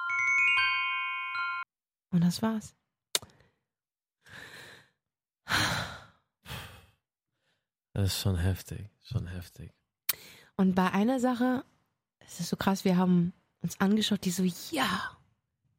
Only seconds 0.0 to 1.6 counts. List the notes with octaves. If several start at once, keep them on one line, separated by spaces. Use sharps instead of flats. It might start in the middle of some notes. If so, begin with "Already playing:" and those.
Already playing: C6 F6
C#7
C7
C#7
D#7
F7
C6 G6 G7
C6 F6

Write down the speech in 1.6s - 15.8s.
Und das war's. Das ist schon heftig, schon heftig. Und bei einer Sache, es ist so krass, wir haben uns angeschaut, die so, ja.